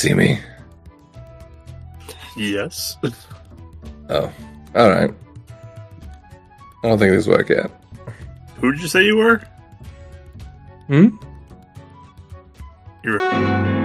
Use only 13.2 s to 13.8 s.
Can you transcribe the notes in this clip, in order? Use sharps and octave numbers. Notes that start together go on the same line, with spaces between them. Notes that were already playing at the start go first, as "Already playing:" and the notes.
Already playing: F#4
G2 E3 A3 C4
E3 A3 C4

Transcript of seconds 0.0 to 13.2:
see me? Yes. Oh, all right. I don't think this work yet. Who did you say you were? Hmm. You're